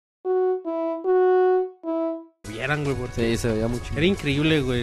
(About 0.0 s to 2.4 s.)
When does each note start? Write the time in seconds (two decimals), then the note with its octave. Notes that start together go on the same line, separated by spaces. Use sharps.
0.25 F#4
0.65 E4
1.05 F#4
1.85 E4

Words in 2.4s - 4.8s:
vieran, güey. Porque Sí, se veía mucho. Era increíble, güey.